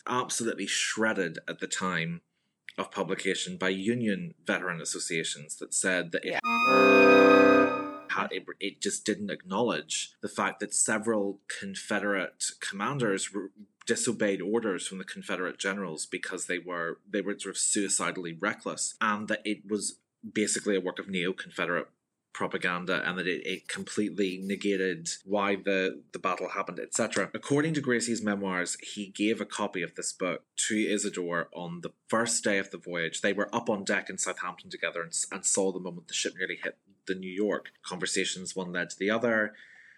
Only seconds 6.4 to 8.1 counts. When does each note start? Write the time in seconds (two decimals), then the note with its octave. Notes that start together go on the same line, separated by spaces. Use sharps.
6.45 A#3 D#6
6.63 G2 C3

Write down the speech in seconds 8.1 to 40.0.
had it, it, just didn't acknowledge the fact that several Confederate commanders re- disobeyed orders from the Confederate generals because they were they were sort of suicidally reckless, and that it was basically a work of neo-Confederate propaganda and that it, it completely negated why the, the battle happened, etc. According to Gracie's memoirs, he gave a copy of this book to Isidore on the first day of the voyage. They were up on deck in Southampton together and, and saw the moment the ship nearly hit the New York. Conversations one led to the other.